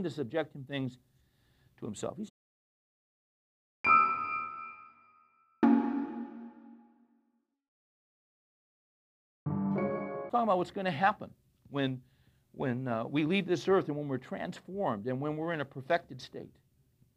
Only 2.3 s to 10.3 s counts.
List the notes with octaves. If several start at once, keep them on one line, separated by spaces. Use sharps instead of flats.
D#6 E6 D7
A#3 C#4
G2 D3
G#3 F4 C#5 C#7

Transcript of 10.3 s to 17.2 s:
talking about what's going to happen when, when uh, we leave this earth and when we're transformed and when we're in a perfected state.